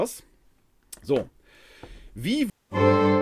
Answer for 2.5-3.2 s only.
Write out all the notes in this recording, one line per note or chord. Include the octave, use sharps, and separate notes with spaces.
G2 G3 D4 A4 C5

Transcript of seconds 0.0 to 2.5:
es. So. Wie